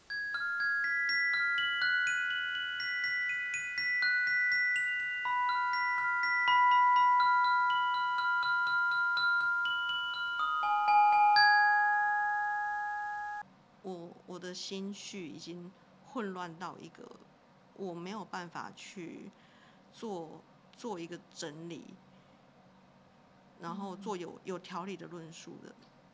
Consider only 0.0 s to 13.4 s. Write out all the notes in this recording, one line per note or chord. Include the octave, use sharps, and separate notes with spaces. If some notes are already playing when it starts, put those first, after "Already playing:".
G#6
F6
G#6
B6
B6
F6
F#7
F#6
D#7
F#7
F#7
B6
B6
D#7
D#7
B6
F#6
B6
B6
F7
F7
B5
F6
B6
F6
B6
B5
B5
B5
F6
F6
F#7
F6
F6
F6
F6
F6
F6
F6
F#7
F#7
F6
D#6
G#5
G#5
G#5
G#6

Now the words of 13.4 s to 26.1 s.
我我的心绪已经混乱到一个我没有办法去做做一个整理，然后做有有条理的论述的